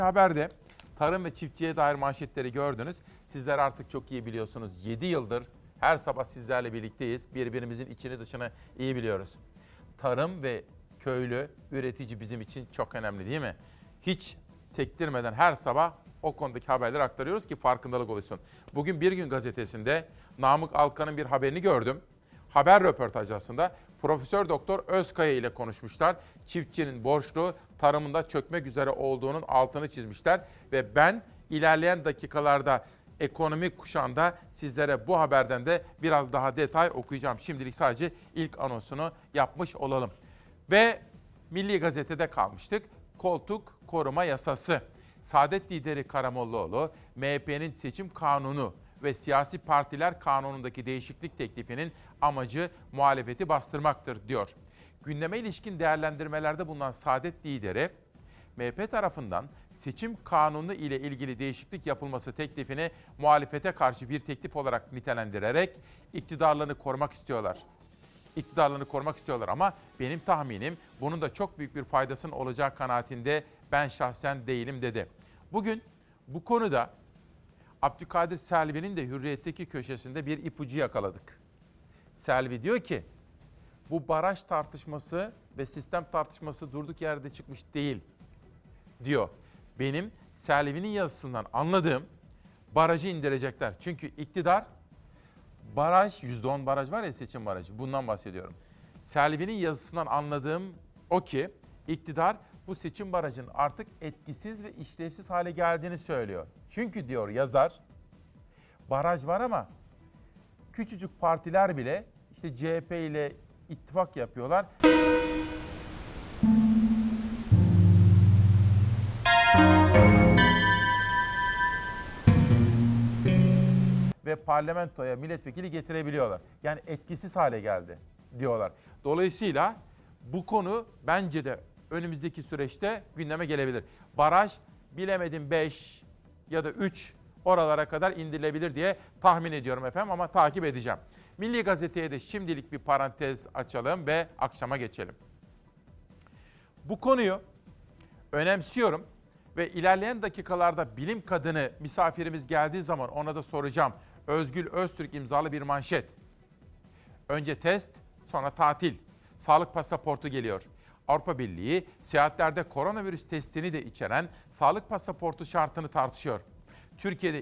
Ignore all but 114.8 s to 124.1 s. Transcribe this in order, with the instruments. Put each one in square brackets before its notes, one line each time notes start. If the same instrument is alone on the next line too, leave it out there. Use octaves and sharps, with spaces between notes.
[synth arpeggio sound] D#4 B4
[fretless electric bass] A3 A#3
G2 A#2 F3
[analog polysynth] F5 A#5 C6 G#6 D#7
F#2 D#4
B1 G#2 F3 C#7
B5 G6 A6
[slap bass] G2 E3 A#3
A#2
C3 F#3